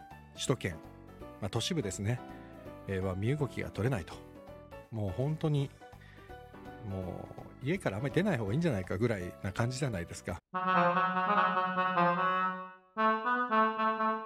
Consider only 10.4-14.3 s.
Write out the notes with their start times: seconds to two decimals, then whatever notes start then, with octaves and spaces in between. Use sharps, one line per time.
10.54 F#3
10.66 F#3
10.75 F3
10.95 F#3
11.15 F#3
11.28 G#3
11.36 F#3
11.56 F#3
11.77 F#3
11.96 F3
12.16 F#3
12.98 A3
13.25 B3
13.51 A3
13.78 A3
13.99 A3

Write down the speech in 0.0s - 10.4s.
首都圏、まあ、都市部ですねえーは身動きが取れないと。もう本当にもう家からあまり出ない方がいいんじゃないかぐらいな感じじゃないですか。